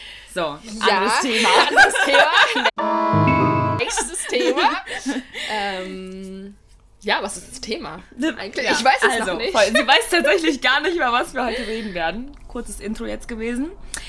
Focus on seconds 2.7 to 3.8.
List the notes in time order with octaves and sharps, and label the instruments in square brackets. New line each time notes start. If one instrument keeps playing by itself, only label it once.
[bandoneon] G#3 A3 E4 [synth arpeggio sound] D5 A#5 D6
[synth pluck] G#2 D#3
[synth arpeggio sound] F2 C#7 E7
[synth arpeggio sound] G#2 C3 [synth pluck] D#6